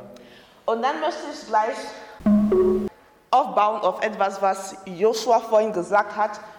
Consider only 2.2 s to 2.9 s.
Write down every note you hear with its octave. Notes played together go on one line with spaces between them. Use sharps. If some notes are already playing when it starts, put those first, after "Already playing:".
G#3
F#4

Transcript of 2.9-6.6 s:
aufbauen auf etwas, was Joshua vorhin gesagt hat.